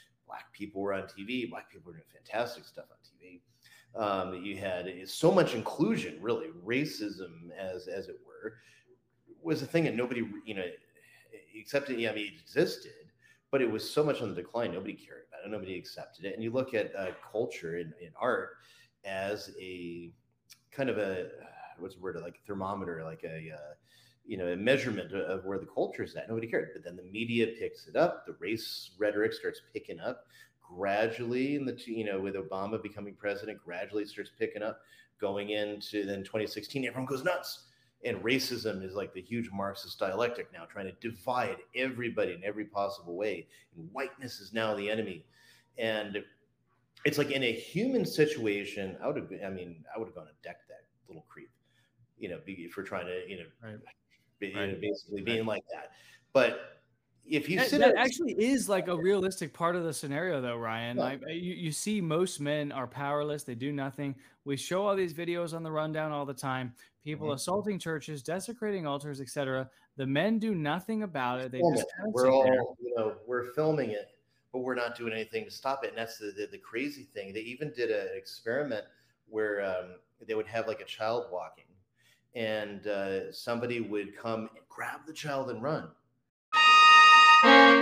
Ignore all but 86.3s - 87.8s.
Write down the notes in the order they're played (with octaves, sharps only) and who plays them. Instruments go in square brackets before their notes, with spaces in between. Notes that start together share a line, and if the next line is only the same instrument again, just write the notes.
[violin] A#5 [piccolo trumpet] D#6
[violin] A#3 C#4 [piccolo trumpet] C5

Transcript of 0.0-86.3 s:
black people were on TV. Black people were doing fantastic stuff on TV. Um, you had so much inclusion, really, racism, as as it were, was a thing that nobody, you know, except yeah, I mean, it existed, but it was so much on the decline. Nobody cared about it. Nobody accepted it. And you look at uh, culture in art as a kind of a what's the word like a thermometer, like a uh, you know a measurement of where the culture is at. Nobody cared, but then the media picks it up. The race rhetoric starts picking up gradually in the you know with Obama becoming president. Gradually starts picking up. Going into then 2016, everyone goes nuts and racism is like the huge Marxist dialectic now, trying to divide everybody in every possible way. And whiteness is now the enemy. And it's like in a human situation, I would have, I mean, I would have gone and decked that little creep, you know, for trying to, you know, right. Be, right. Basically right. being like that. But if you that, that actually is like a realistic part of the scenario though ryan yeah. like you, you see most men are powerless they do nothing we show all these videos on the rundown all the time people mm-hmm. assaulting churches desecrating altars etc the men do nothing about it they just we're all there. you know we're filming it but we're not doing anything to stop it and that's the, the, the crazy thing they even did a, an experiment where um, they would have like a child walking and uh, somebody would come and grab the child and run